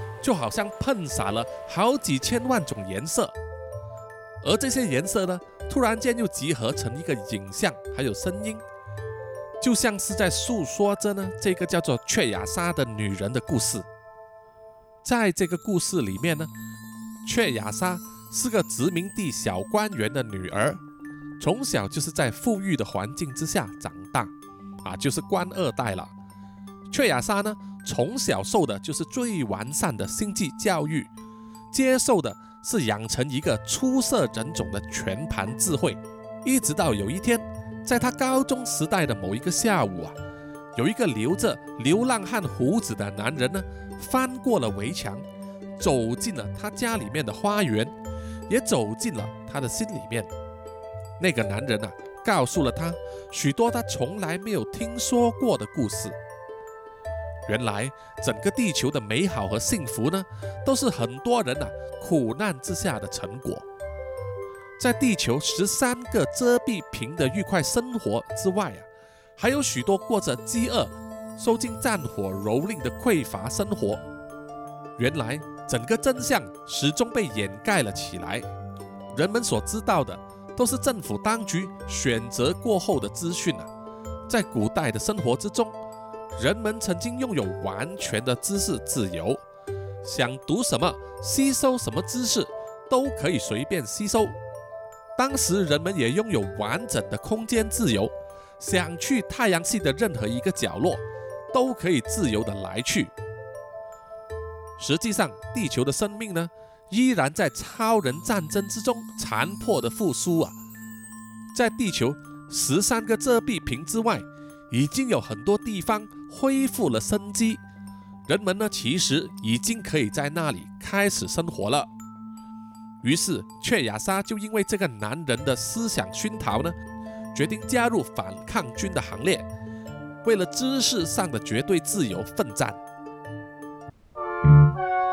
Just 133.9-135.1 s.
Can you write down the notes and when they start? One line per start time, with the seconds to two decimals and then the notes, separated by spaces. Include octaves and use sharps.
134.14 F4 A4 D5
134.44 D2 D3
134.75 F#4 C#5 F#5